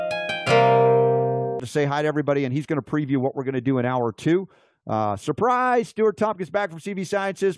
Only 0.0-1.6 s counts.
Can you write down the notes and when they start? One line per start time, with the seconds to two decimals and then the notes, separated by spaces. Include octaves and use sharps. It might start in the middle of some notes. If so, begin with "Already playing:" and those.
Already playing: F3 D#5 F5
0.11 G#5
0.29 G5
0.46 C3 G3 A#3 F5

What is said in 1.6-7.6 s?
to say hi to everybody, and he's going to preview what we're going to do in hour two. Uh, surprise! Stuart Tompkins back from CV Sciences